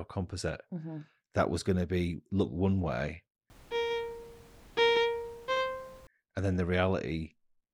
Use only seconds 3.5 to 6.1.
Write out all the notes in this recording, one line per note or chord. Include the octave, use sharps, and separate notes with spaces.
A#4
A#4
C5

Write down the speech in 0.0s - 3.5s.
composite, that was going to be look one way